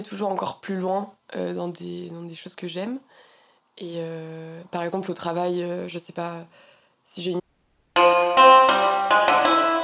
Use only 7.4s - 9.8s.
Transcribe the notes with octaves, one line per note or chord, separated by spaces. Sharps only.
F3
C4
G3
G#3
D3
E4